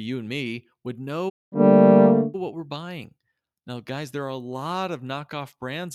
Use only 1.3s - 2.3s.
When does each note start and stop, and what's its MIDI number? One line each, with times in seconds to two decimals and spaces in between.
1.55 2.23 50
1.55 2.20 55
1.55 2.23 57
1.55 2.23 58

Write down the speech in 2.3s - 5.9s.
what we're buying. Now, guys, there are a lot of knockoff brands